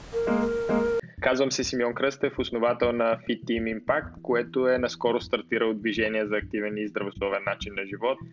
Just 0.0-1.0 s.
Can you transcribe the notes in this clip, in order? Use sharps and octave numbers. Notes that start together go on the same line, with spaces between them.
A#4
G#3 A#3
A#4
G#3 A#3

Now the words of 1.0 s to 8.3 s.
Казвам се Симеон Кръстев, основател на Fit Team Impact, което е наскоро стартирал движение за активен и здравословен начин на живот.